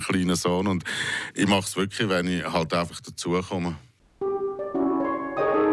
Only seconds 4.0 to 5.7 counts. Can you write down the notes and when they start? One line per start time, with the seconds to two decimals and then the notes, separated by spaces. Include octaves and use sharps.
4.21 G4
4.59 D5
4.75 C#4 E4 F#4
5.00 C#5 C6
5.37 G#4 A#4 C#5 D#5 G5 D#6
5.54 D#4 A4